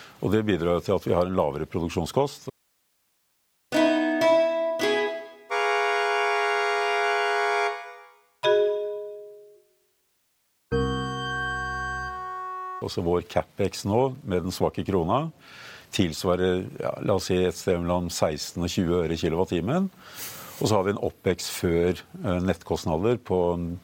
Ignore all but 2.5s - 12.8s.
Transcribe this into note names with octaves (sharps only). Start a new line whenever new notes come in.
B3 D#4 E4
E4
B3 E4 G#4
G#4 B4 F5 A#5 C#6 D6
F#4 G#4 D#5 B5
C2 F#4 A#4 G6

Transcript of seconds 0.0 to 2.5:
Og det bidrar til at vi har en lavere produksjonskost.